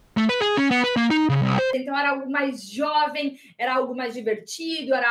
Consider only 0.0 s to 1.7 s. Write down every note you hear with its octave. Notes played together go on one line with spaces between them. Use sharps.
A3
B4
G#4
C#4
B3
B4
A#3
D#4
C#3
C2
C5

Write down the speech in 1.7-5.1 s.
então era algo mais jovem, era algo mais divertido, era